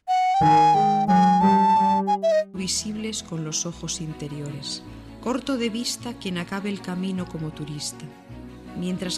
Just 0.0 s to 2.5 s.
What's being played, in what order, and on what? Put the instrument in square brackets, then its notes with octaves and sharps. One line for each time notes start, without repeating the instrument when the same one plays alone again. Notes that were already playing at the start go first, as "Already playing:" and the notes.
[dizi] F#5
G5
[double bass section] D#3 [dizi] G#5
[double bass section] G#3 [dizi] G5
[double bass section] F#3 [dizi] G#5
[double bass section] G3 [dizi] A5
[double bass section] G3
[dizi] G#5
E5
D#5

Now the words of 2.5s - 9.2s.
visibles con los ojos interiores. Corto de vista quien acabe el camino como turista. Mientras